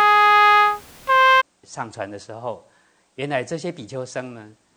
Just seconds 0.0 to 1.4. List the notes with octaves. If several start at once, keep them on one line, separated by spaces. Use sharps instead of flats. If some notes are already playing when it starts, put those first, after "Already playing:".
Already playing: G#4
C5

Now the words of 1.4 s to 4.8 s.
上船的时候，原来这些比丘僧呢，